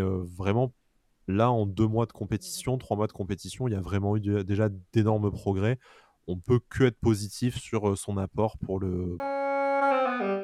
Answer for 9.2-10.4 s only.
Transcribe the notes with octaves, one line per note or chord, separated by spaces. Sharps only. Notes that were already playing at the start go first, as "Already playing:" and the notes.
Already playing: C#4
C#4
C4
B3
G3